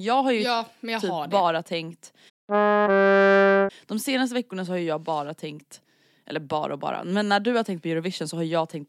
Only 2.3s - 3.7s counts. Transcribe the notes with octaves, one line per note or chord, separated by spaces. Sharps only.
G#3
G3